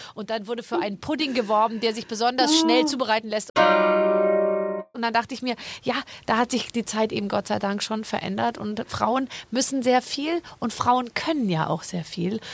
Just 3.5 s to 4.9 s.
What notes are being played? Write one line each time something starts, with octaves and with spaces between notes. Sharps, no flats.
F#3 G3 D#4 F4